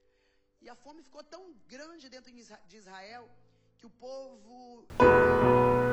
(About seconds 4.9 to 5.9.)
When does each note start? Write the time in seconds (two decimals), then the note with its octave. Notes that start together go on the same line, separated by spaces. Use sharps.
5.00 F1 E2 B2 B3 B4
5.41 B1 B2 B3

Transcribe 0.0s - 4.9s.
E a fome ficou tão grande dentro de Israel que o povo